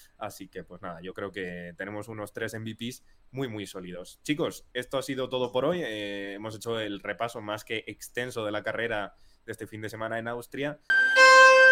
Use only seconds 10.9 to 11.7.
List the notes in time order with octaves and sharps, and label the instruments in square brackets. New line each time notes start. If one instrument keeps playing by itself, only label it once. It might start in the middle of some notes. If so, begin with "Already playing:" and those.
Already playing: [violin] G6
[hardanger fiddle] C5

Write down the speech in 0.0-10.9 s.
así que pues nada, yo creo que tenemos unos tres MVPs muy muy sólidos. Chicos, esto ha sido todo por hoy, eh, hemos hecho el repaso más que extenso de la carrera de este fin de semana en Austria.